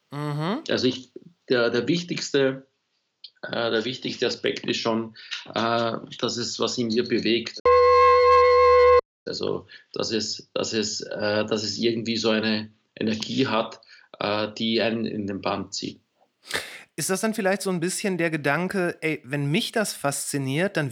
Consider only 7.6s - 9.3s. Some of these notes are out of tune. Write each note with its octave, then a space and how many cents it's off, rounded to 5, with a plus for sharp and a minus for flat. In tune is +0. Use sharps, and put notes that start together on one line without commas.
B4 +0 C6 +30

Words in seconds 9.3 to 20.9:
Also, dass es, dass es, äh, dass es irgendwie so eine Energie hat, äh, die einen in den Band zieht. Ist das dann vielleicht so ein bisschen der Gedanke, ey, wenn mich das fasziniert, dann